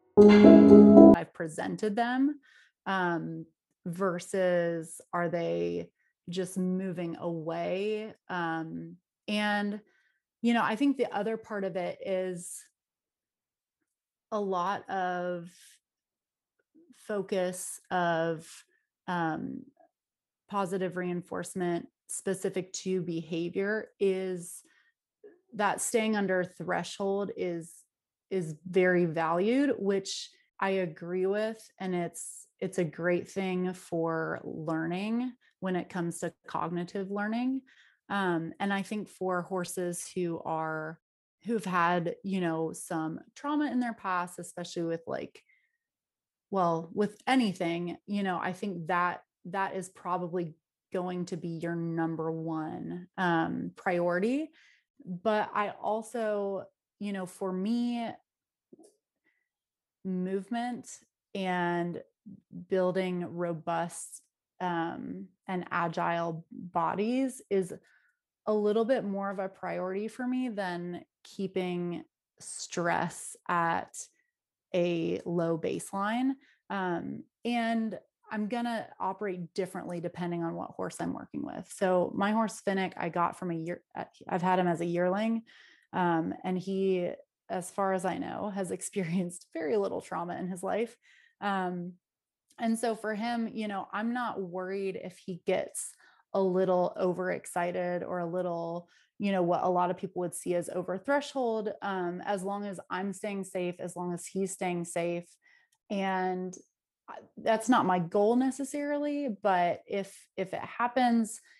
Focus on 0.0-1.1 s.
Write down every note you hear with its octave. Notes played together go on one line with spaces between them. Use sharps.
G#3
C#4 E4 A#4 E5
G#3
C#4 E4 A#4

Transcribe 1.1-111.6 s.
I've presented them um, versus are they just moving away? Um, and, you know, I think the other part of it is a lot of focus of um, positive reinforcement specific to behavior is that staying under threshold is is very valued which i agree with and it's it's a great thing for learning when it comes to cognitive learning. Um, and i think for horses who are who've had you know some trauma in their past especially with like well with anything you know i think that that is probably going to be your number one um, priority but I also, you know, for me, movement and building robust um, and agile bodies is a little bit more of a priority for me than keeping stress at a low baseline. Um, and I'm going to operate differently depending on what horse I'm working with. So my horse Finnick, I got from a year, uh, I've had him as a yearling. Um, and he, as far as I know, has experienced very little trauma in his life. Um, and so for him, you know, I'm not worried if he gets a little overexcited or a little, you know, what a lot of people would see as over threshold, um, as long as I'm staying safe, as long as he's staying safe. And that's not my goal necessarily but if if it happens